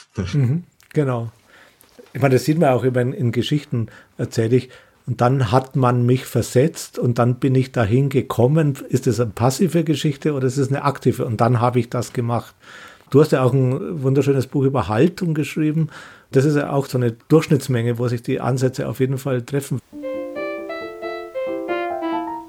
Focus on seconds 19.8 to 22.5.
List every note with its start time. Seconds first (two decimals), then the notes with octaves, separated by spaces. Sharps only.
19.93 D4
20.03 C5
20.14 D4 F4
20.36 E4 G4 D5
20.58 E4 G4
20.70 E5
20.81 F4 A4
21.02 F4 A4 E5
21.35 C5
21.47 E4 G4
21.68 F4 D5 F5
21.90 E5 G5
22.02 E4
22.12 F5 A5
22.27 A#5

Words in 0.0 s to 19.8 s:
Mhm, genau. Ich meine, das sieht man auch immer in, in Geschichten, erzähle ich. Und dann hat man mich versetzt und dann bin ich dahin gekommen. Ist das eine passive Geschichte oder ist es eine aktive? Und dann habe ich das gemacht. Du hast ja auch ein wunderschönes Buch über Haltung geschrieben. Das ist ja auch so eine Durchschnittsmenge, wo sich die Ansätze auf jeden Fall treffen,